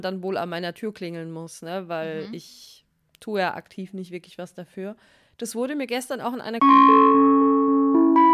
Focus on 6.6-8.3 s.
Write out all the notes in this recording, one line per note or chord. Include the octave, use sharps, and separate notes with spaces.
C#4 C#6
C6
C#6
A4
C#4
A4
C#4
E4
B5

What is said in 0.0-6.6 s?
dann wohl an meiner Tür klingeln muss, ne? Weil ich tue ja aktiv nicht wirklich was dafür. Das wurde mir gestern auch in einer